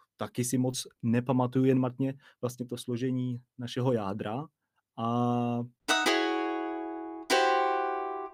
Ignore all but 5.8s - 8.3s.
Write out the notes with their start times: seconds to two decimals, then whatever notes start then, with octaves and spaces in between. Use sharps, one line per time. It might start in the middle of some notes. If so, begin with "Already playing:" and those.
5.88 D#4 E5 F#5 D#6
6.06 E4 F#4 G#4 C#5
7.30 E4 F#4 G4 C5